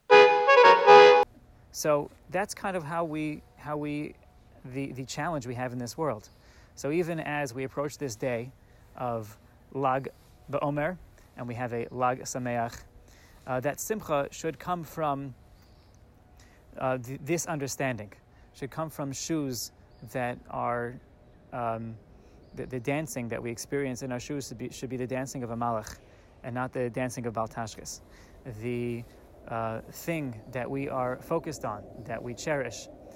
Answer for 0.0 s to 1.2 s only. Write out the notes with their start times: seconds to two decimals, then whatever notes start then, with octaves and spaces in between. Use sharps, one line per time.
0.12 G#4 B4
0.49 C#5
0.57 B4
0.64 A#4 C#5
0.87 G#4 B4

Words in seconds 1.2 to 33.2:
So that's kind of how we, how we, the, the challenge we have in this world. So even as we approach this day of Lag Ba'omer, and we have a Lag Sameach, uh, that simcha should come from uh, th- this understanding, should come from shoes that are um, the, the, dancing that we experience in our shoes should be, should be the dancing of a malach and not the dancing of Bal Tashchis. The uh, thing that we are focused on, that we cherish,